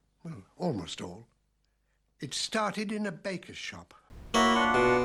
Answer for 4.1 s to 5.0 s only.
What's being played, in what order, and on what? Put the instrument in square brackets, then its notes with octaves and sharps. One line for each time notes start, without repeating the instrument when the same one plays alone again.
[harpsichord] A#3 C#5 [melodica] E4 F#4 B5
[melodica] D4 F4 F#5
[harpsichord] B2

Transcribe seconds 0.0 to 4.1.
Well, almost all. It started in a baker's shop